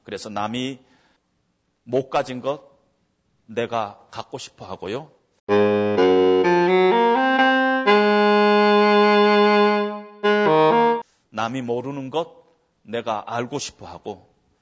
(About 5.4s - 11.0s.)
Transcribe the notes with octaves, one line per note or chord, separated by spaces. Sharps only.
G#2
F#2
F3
F#3
A#3
C4
C4
G#3
G#3
D#3
A#3